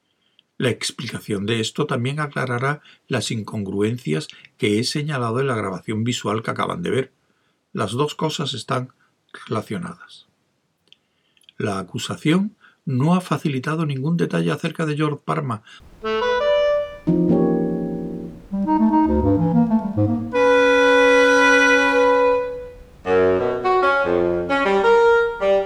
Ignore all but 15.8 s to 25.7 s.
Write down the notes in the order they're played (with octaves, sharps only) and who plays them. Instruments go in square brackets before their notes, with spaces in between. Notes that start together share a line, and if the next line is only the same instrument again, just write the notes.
[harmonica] A3
B4
D5
[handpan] E3 F3 C4 D#4
E3 A#3 C#4 G4 C#5
[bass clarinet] G3
D#4
A3
D#4
D2
G2
E3
A#3
A3
G3
G#2
A#3
[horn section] C#4 B4
[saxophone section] F#2
B2
F#4
C#4
F2
C#4
G3
A#4
G3